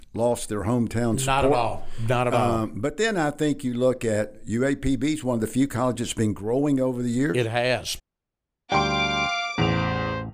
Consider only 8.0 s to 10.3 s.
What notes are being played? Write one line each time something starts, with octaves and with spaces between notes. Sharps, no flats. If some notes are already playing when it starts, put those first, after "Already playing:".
D2 G3 F5 G5 C6 D6
A1 E2 C5 F7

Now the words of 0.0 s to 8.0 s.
lost their hometown support. Not at all. Not at all. Um, but then I think you look at UAPB is one of the few colleges that's been growing over the years. It has.